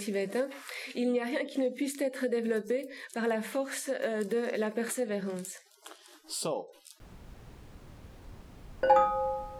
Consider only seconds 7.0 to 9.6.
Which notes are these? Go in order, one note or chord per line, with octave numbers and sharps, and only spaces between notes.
C5
G#5
D#6